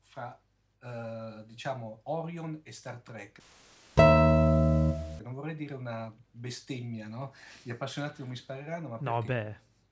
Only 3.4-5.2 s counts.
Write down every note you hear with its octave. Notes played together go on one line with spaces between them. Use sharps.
D#2 E5